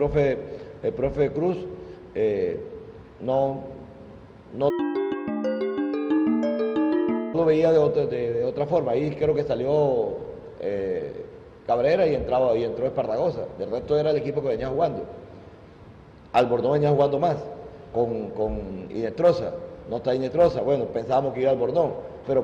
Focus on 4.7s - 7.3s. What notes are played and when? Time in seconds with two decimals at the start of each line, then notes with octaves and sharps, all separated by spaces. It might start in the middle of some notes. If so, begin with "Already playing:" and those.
Already playing: F4
4.79 D4
4.95 G4
5.12 D4
5.28 A3
5.44 C5
5.61 G4
5.78 D4
5.94 A4
6.10 D#4
6.27 A#3
6.43 D5
6.59 A4
6.76 D#4
6.92 F4
7.09 A#3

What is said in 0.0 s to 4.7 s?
profe, el profe Cruz, eh, no, no